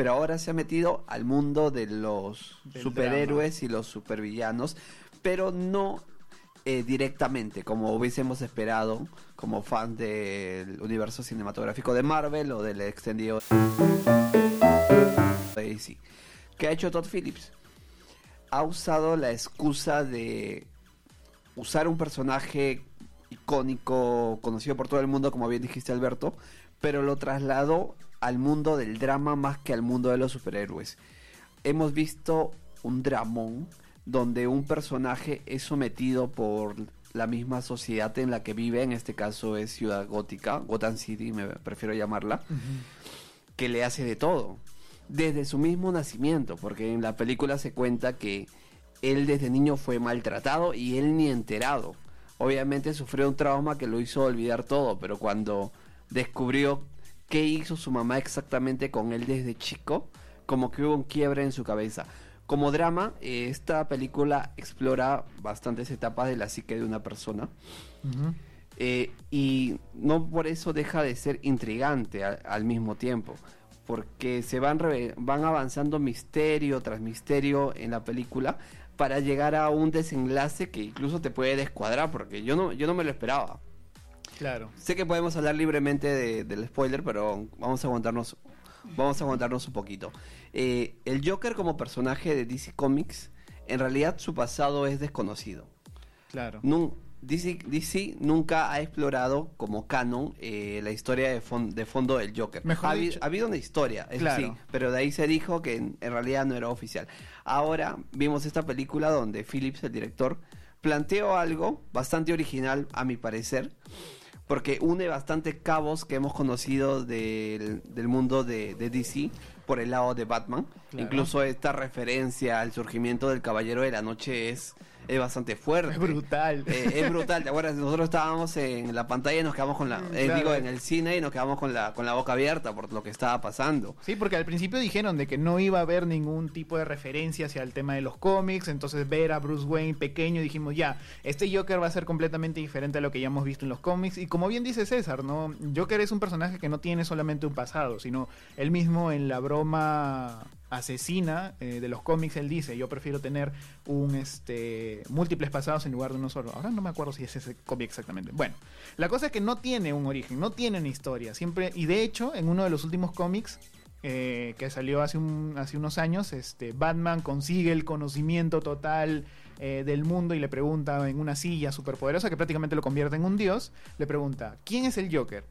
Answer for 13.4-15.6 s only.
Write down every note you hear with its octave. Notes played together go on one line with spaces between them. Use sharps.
A2
E3 G3
A#2 D5
A3
E2 E5
C#3 G3
G2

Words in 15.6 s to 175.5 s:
de DC. ¿Qué ha hecho Todd Phillips? Ha usado la excusa de usar un personaje icónico, conocido por todo el mundo, como bien dijiste Alberto, pero lo trasladó al mundo del drama más que al mundo de los superhéroes. Hemos visto un dramón donde un personaje es sometido por la misma sociedad en la que vive, en este caso es Ciudad Gótica, Gotham City, me prefiero llamarla, que le hace de todo, desde su mismo nacimiento, porque en la película se cuenta que él desde niño fue maltratado y él ni enterado. Obviamente sufrió un trauma que lo hizo olvidar todo, pero cuando descubrió qué hizo su mamá exactamente con él desde chico, como que hubo un quiebre en su cabeza. Como drama, eh, esta película explora bastantes etapas de la psique de una persona. Eh, y no por eso deja de ser intrigante al mismo tiempo, porque se van, van avanzando misterio tras misterio en la película para llegar a un desenlace que incluso te puede descuadrar, porque yo no, yo no me lo esperaba. Claro. Sé que podemos hablar libremente de- del spoiler, pero vamos a aguantarnos, vamos a aguantarnos un poquito. Eh, el Joker como personaje de DC Comics, en realidad su pasado es desconocido. Claro. Nun- DC, DC nunca ha explorado como canon eh, la historia de, fon- de fondo del Joker. Mejor ha, dicho- ha habido una historia, eso Claro. sí, pero de ahí se dijo que en, en realidad no era oficial. Ahora vimos esta película donde Phillips, el director, planteó algo bastante original a mi parecer, porque une bastante cabos que hemos conocido del, del mundo de, de DC por el lado de Batman. Claro. Incluso esta referencia al surgimiento del Caballero de la Noche es, es bastante fuerte. Es brutal. Eh, es brutal, ¿te acuerdas? Nosotros estábamos en la pantalla y nos quedamos con la, eh, Claro. digo, en el cine y nos quedamos con la, con la boca abierta por lo que estaba pasando. Sí, porque al principio dijeron de que no iba a haber ningún tipo de referencia hacia el tema de los cómics, entonces ver a Bruce Wayne pequeño dijimos ya, este Joker va a ser completamente diferente a lo que ya hemos visto en los cómics y como bien dice César, ¿no? Joker es un personaje que no tiene solamente un pasado, sino él mismo en la broma asesina eh, de los cómics él dice, yo prefiero tener un este múltiples pasados en lugar de uno solo. Ahora no me acuerdo si es ese cómic exactamente. Bueno, la cosa es que no tiene un origen, no tiene una historia, siempre y de hecho en uno de los últimos cómics eh, que salió hace, un, hace unos años, este, Batman consigue el conocimiento total eh, del mundo y le pregunta en una silla superpoderosa que prácticamente lo convierte en un dios, le pregunta, ¿quién es el Joker?